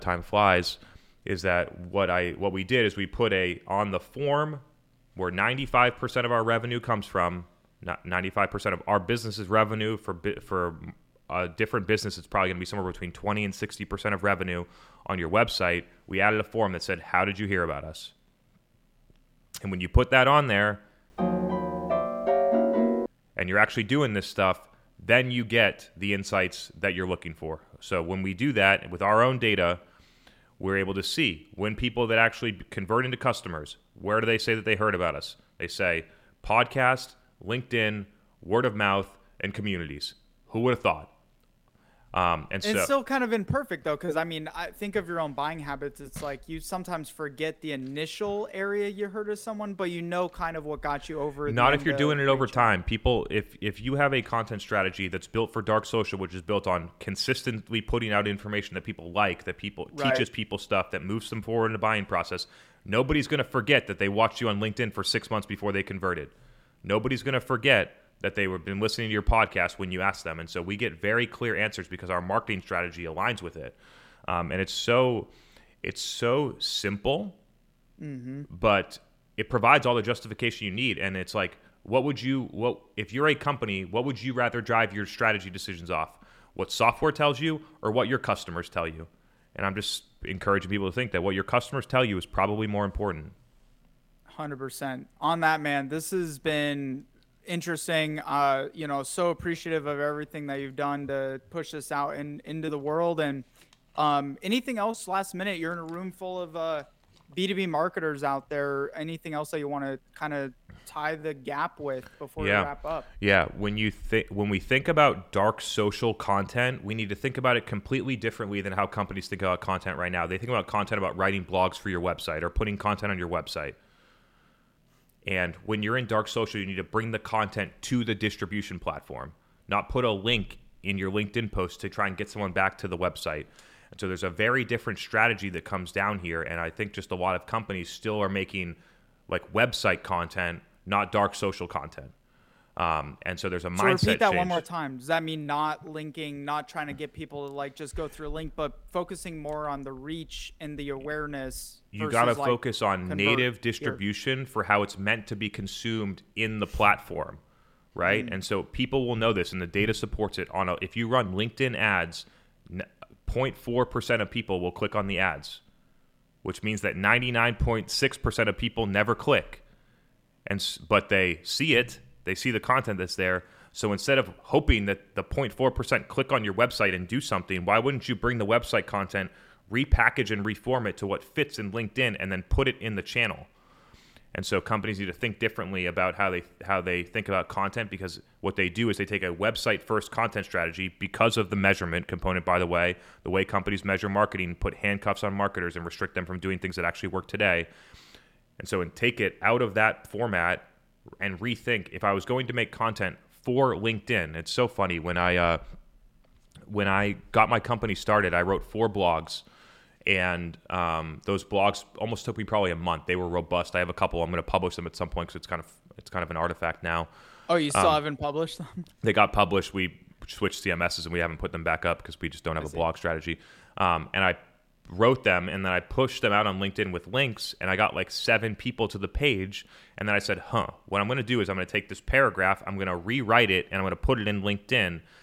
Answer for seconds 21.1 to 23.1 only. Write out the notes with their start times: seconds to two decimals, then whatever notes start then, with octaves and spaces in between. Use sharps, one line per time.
21.18 D#2 F3 F#3 G5 D#6
21.49 G5 B5
21.90 C5 D5 E5
22.26 G4 C#5 F5 F#5 A#5
22.51 A#3 C#4 D#4 E4 F#4 F6
22.73 A#3 B3 E4 F#4 A#4 B4